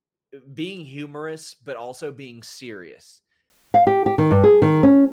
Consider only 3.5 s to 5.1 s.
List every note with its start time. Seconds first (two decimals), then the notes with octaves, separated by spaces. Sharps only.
3.74 F5
3.87 G4
4.06 G4
4.18 D#3
4.31 G2
4.44 G#4
4.62 D#3
4.83 C#4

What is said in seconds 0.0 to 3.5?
being humorous, but also being serious.